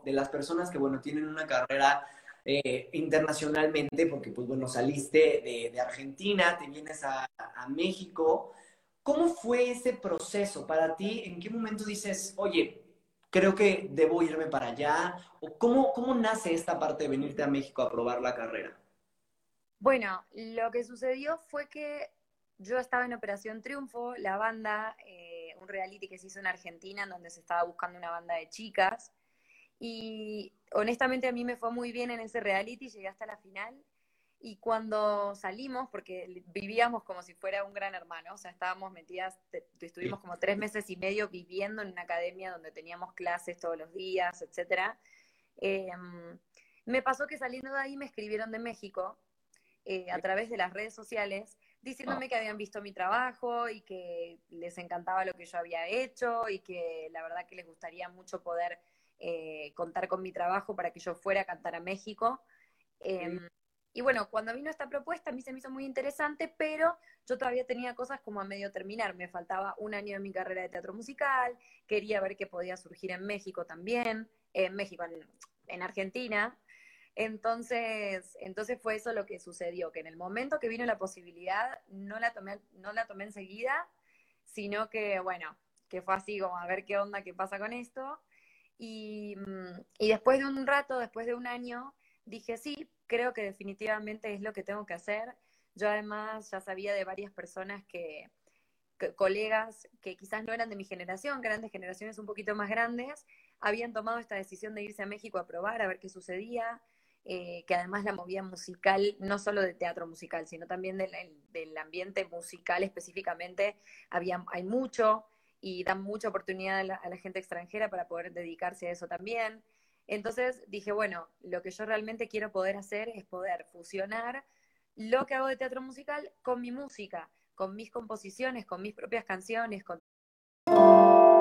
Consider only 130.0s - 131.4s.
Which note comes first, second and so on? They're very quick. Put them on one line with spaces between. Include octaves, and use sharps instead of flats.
F4 A3 G3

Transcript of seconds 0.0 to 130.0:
de las personas que, bueno, tienen una carrera eh, internacionalmente, porque, pues, bueno, saliste de, Argentina, te vienes a, a México, ¿Cómo fue ese proceso para ti? ¿En qué momento dices, oye, creo que debo irme para allá? ¿O cómo, cómo nace esta parte de venirte a México a probar la carrera? Bueno, lo que sucedió fue que yo estaba en Operación Triunfo, la banda, eh, un reality que se hizo en Argentina, en donde se estaba buscando una banda de chicas. Y honestamente a mí me fue muy bien en ese reality, llegué hasta la final. Y cuando salimos, porque vivíamos como si fuera un gran hermano, o sea, estábamos metidas, estuvimos como tres meses y medio viviendo en una academia donde teníamos clases todos los días, etcétera. Em, me pasó que saliendo de ahí me escribieron de México eh, a través de las redes sociales diciéndome que habían visto mi trabajo y que les encantaba lo que yo había hecho y que la verdad que les gustaría mucho poder eh, contar con mi trabajo para que yo fuera a cantar a México. Em, y bueno, cuando vino esta propuesta a mí se me hizo muy interesante, pero yo todavía tenía cosas como a medio terminar. Me faltaba un año de mi carrera de teatro musical, quería ver qué podía surgir en México también, en México, en Argentina. Entonces, entonces fue eso lo que sucedió, que en el momento que vino la posibilidad, no la tomé, no la tomé enseguida, sino que, bueno, que fue así como a ver qué onda, qué pasa con esto. Y, mm, y después de un rato, después de un año, dije, sí, creo que definitivamente es lo que tengo que hacer. Yo además ya sabía de varias personas que, colegas que quizás no eran de mi generación, que eran de generaciones un poquito más grandes, habían tomado esta decisión de irse a México a probar, a ver qué sucedía. Eh, que además la movía musical, no solo de teatro musical, sino también del, ambiente musical específicamente, había, hay mucho y dan mucha oportunidad a la, gente extranjera para poder dedicarse a eso también. Entonces dije, bueno, lo que yo realmente quiero poder hacer es poder fusionar lo que hago de teatro musical con mi música, con mis composiciones, con mis propias canciones, con